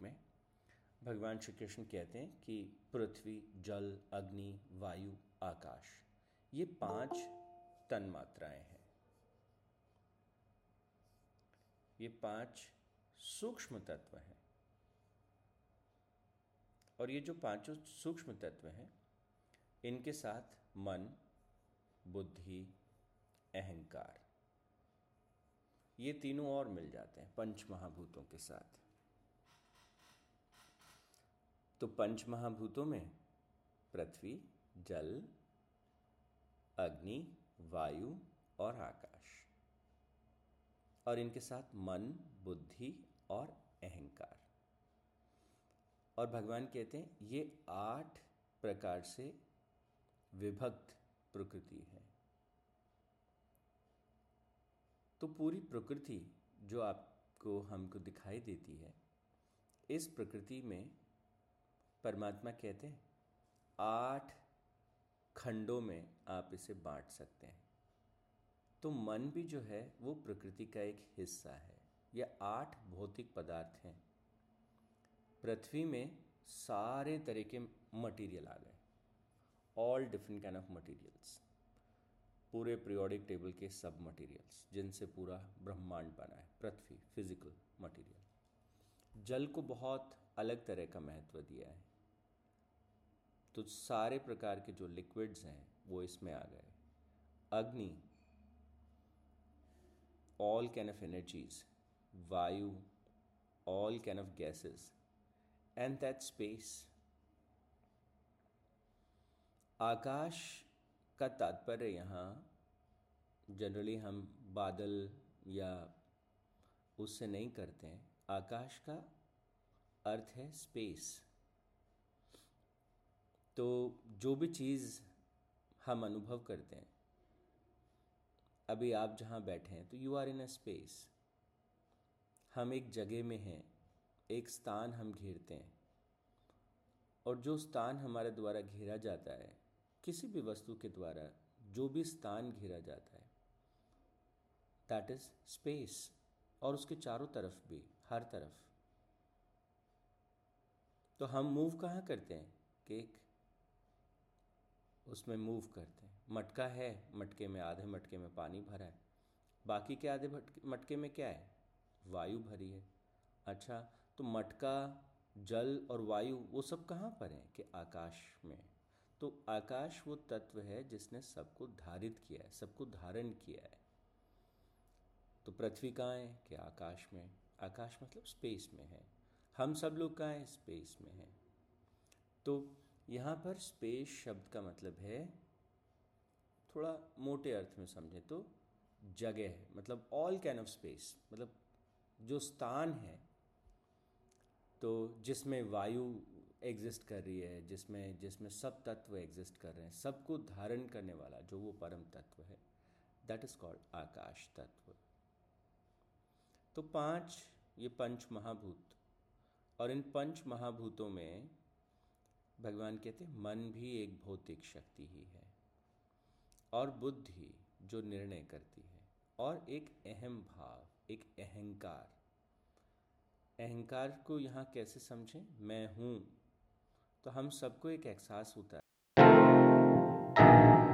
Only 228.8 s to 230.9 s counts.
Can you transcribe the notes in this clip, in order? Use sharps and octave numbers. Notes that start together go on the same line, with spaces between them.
C3 D#3 F3 A3 C4 A#4
A#1 B2 D#3 G#4 E5 A#5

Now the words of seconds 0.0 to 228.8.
में भगवान श्री कृष्ण कहते हैं कि पृथ्वी, जल, अग्नि, वायु, आकाश, ये पाँच तन मात्राएँ हैं। ये पाँच सूक्ष्म तत्व हैं। और ये जो पाँचों सूक्ष्म तत्व हैं, इनके साथ मन, बुद्धि, अहंकार, ये तीनों और मिल जाते हैं पंच महाभूतों के साथ। तो पंच महाभूतों में पृथ्वी, जल, अग्नि, वायु और आकाश। और इनके साथ मन, बुद्धि और अहंकार। और भगवान कहते हैं, ये आठ प्रकार से विभक्त प्रकृति है। तो पूरी प्रकृति जो आपको, हमको दिखाई देती है, इस प्रकृति में परमात्मा कहते हैं, आठ खंडों में आप इसे बांट सकते हैं। तो मन भी जो है, वो प्रकृति का एक हिस्सा है। यह आठ भौतिक पदार्थ हैं। पृथ्वी में सारे तरह के मटेरियल आ गए। All different kind of materials पूरे पीरियोडिक टेबल के सब मटेरियल्स जिनसे पूरा ब्रह्मांड बना है। पृथ्वी फ़िज़िकल मटेरियल जल को बहुत अलग तरह का महत्व दिया है। तो सारे प्रकार के जो लिक्विड्स हैं, वो इसमें आ गए। अग्नि ऑल कैन ऑफ़ एनर्जीज वायु all kind of gases and that space आकाश का तात्पर्य यहाँ जनरली हम बादल या उससे नहीं करते हैं। आकाश का अर्थ है स्पेस तो जो भी चीज़ हम अनुभव करते हैं, अभी आप जहाँ बैठे हैं तो you are in a space हम एक जगह में हैं, एक स्थान हम घेरते हैं, और जो स्थान हमारे द्वारा घेरा जाता है, किसी भी वस्तु के द्वारा जो भी स्थान घेरा जाता है दैट इज़ स्पेस और उसके चारों तरफ़ भी, हर तरफ़. तो हम मूव कहाँ करते हैं? केक उसमें मूव करते हैं। मटका है, मटके में आधे, मटके में पानी भरा है। बाकी के आधे मटके में क्या है? वायु भरी है। अच्छा तो मटका, जल और वायु, वो सब कहाँ पर हैं? कि आकाश में। तो आकाश वो तत्व है जिसने सबको धारित किया है, सबको धारण किया है। तो पृथ्वी कहाँ है? कि आकाश में। आकाश मतलब स्पेस में है। हम सब लोग कहाँ हैं? स्पेस में हैं। तो यहाँ पर स्पेस शब्द का मतलब है, थोड़ा मोटे अर्थ में समझें तो जगह है। मतलब ऑल कैन ऑफ़ स्पेस मतलब जो स्थान है तो जिसमें वायु एग्जिस्ट कर रही है, जिसमें जिसमें सब तत्व एग्जिस्ट कर रहे हैं, सबको धारण करने वाला जो वो परम तत्व है दैट इज़ कॉल्ड आकाश तत्व। तो पाँच, ये पंच महाभूत, और इन पंच महाभूतों में भगवान कहते हैं, मन भी एक भौतिक शक्ति ही है और बुद्धि जो निर्णय करती है और एक अहम भाव, एक अहंकार। अहंकार को यहाँ कैसे समझें? मैं हूँ। तो हम सबको एक एहसास होता